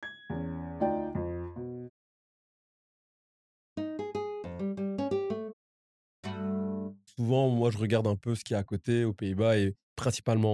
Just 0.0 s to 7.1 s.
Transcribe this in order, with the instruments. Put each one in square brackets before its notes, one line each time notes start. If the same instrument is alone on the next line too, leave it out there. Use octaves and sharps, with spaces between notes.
[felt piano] G#6
E2 C#4
D2 D#4 F4 D5 G5
F2
B2
[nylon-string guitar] D#4
G#4
G#4
F2
G3
G3
C#4
G4
A3
[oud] G2 A3 F#4